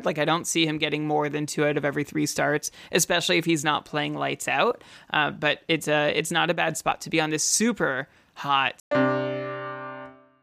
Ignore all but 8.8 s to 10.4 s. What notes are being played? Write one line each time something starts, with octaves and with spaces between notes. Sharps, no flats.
C3 D4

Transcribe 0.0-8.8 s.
Like I don't see him getting more than two out of every three starts, especially if he's not playing lights out. Uh, but it's a it's not a bad spot to be on this super hot